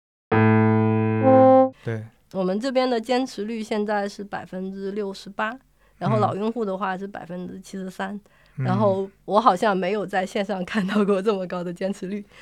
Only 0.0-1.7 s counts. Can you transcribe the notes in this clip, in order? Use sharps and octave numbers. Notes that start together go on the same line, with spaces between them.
A2
C4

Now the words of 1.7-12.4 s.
对，我们这边的坚持率现在是百分之六十八，然后嗯老用户的话是百分之七十三。嗯然后我好像没有在线上看到过这么高的坚持率。